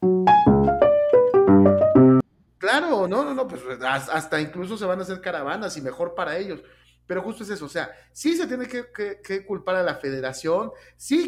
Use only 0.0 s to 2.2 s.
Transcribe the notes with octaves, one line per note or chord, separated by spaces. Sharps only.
F#3
G#5
C#2
F5
D5
B4
G4
G2
D5
D#5
C3